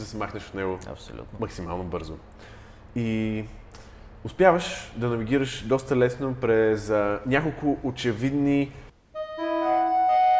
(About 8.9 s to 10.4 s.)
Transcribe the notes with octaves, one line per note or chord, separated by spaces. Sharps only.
D#5
E4
F#5
F#5
D#5